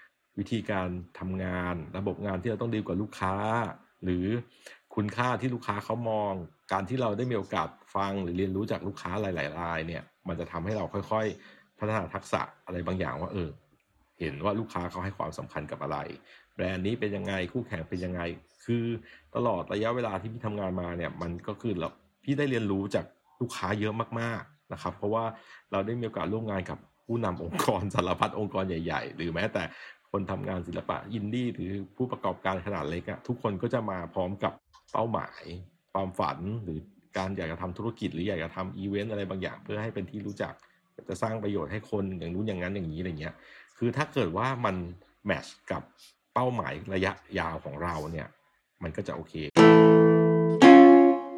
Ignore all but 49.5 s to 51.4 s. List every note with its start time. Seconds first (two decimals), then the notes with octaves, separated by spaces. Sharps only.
49.57 E3 A3
50.62 C#4 F4